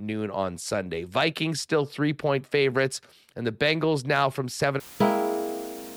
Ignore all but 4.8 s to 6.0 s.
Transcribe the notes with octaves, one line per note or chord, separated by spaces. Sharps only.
G#3 A#3 C4 E4